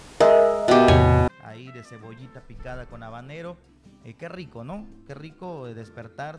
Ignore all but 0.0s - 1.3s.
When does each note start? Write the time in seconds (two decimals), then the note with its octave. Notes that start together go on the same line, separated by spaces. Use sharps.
0.20 G#3 A#4 D#5 E5
0.68 B2 G4
0.88 E2 A2 C3 C#5 G#5